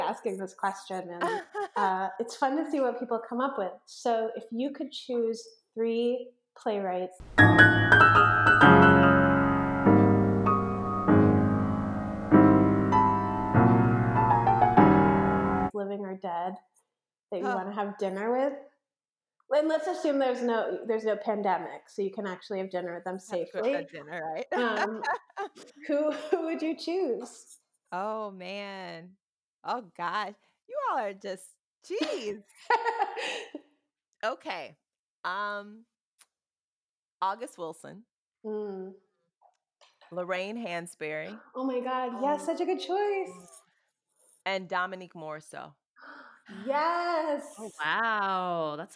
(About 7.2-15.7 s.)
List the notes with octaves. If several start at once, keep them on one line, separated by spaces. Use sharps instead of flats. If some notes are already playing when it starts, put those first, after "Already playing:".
A1 G#2 F3 G#6 A#6
F#6 G#6
G6
E6 F#6
D#6 F6
E6 F#6
F#2 C#3 F3 G#3 C#4 F6 G6
E6 F#6
D#6 F6
G#1 G#2 D#3 G3 A#3
C#6 D#6
G#1 F#2 D#3 G#3
G#2 D#3 G3 C4 E4
A5 B5
C2 A#2 F#3
A5 B5
G#5 A#5
G5 A5
F#5 G#5
F#1 F#2 D#3 G3 F#5 G#5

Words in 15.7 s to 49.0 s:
living or dead, that you want to have dinner with, and let's assume there's no there's no pandemic, so you can actually have dinner with them safely. Have dinner, right? um, who who would you choose? Oh man, oh gosh, you all are just Jeez. okay. Um August Wilson. Mm. Lorraine Hansberry. Oh my God. Yes, such a good choice. And Dominique Morisseau. yes. Oh, wow. That's